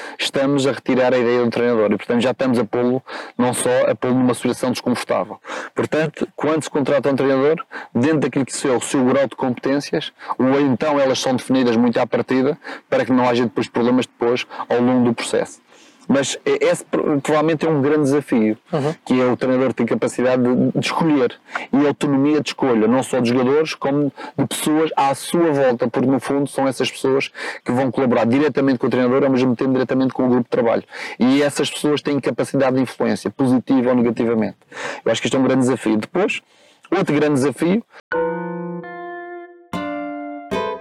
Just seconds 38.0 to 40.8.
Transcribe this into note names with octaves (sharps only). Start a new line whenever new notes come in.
F3 E4 B4 C6 F#6
F4
D4 D5 F5 C6
G#4 A4 B4 C5 E5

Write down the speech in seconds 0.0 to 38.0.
estamos a retirar a ideia do treinador e, portanto, já estamos a pô-lo, não só a pô-lo numa situação desconfortável. Portanto, quando se contrata um treinador, dentro daquilo que é o seu grau de competências, ou então elas são definidas muito à partida, para que não haja depois problemas depois ao longo do processo. Mas esse provavelmente é um grande desafio, uhum. que é o treinador ter capacidade de, de, escolher e autonomia de escolha, não só de jogadores, como de pessoas à sua volta, porque no fundo são essas pessoas que vão colaborar diretamente com o treinador, ao mesmo tempo diretamente com o grupo de trabalho. E essas pessoas têm capacidade de influência, positiva ou negativamente. Eu acho que isto é um grande desafio. Depois, outro grande desafio